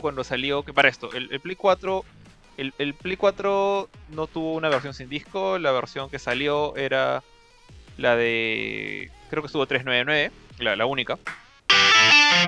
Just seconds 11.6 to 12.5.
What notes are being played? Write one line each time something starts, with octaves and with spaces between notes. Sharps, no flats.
G4 B4
E4 A4
D4 A5
F3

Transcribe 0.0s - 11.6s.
cuando salió, que para esto, el, el Play 4, el, el Play 4 no tuvo una versión sin disco, la versión que salió era la de, creo que estuvo 399, la, la única,